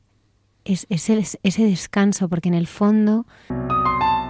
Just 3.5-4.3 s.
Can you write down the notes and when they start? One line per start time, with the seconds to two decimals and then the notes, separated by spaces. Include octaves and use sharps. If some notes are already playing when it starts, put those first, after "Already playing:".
Already playing: C2 B2 F#3 C4
3.70 D#6
3.85 C6
4.01 A5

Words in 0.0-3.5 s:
es, ese descanso, porque en el fondo